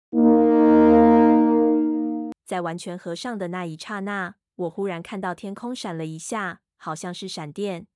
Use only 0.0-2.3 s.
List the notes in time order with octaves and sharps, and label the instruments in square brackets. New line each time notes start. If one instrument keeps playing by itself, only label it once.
[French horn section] A#3 D#4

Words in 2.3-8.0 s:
在完全合上的那一刹那，我忽然看到天空闪了一下，好像是闪电。